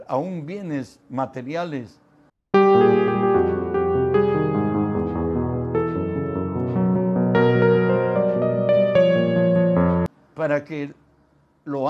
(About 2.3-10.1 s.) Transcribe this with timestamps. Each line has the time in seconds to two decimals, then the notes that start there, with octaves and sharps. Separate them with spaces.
2.54 G3 G4
2.75 A#2
2.81 G#4
2.94 A#2
3.08 G4
3.14 G3
3.23 G4
3.34 F2 F#4
3.55 F2
3.74 F2 G4
3.95 C3
4.14 G3 G#4
4.34 D#3
4.54 G#2
4.75 G#2
4.95 E2
5.15 E2
5.35 B2
5.55 E2
5.75 E3 A4
5.95 F#2
6.15 C#3
6.35 F#2
6.55 B2
6.76 F#3
6.95 F#3
7.16 B2
7.35 B2 A#4
7.55 F#3
7.62 A#4
7.75 F#3
7.89 C5
7.96 F#3
8.15 G3 D5
8.36 B2
8.42 D#5
8.56 G3
8.69 D5
8.76 G3
8.95 F3 C#5
9.15 A#2
9.36 F3
9.56 F3
9.76 F2